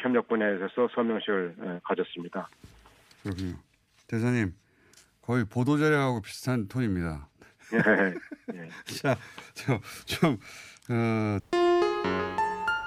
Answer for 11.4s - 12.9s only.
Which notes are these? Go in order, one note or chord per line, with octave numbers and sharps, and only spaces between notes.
F4
G#4
F#2
G#4
A5
F6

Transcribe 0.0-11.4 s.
협력 분야에 대해서 서명식을 예, 가졌습니다. 그렇군요. 대사님, 거의 보도자료하고 비슷한 톤입니다. 예. 자, 저, 좀, 어,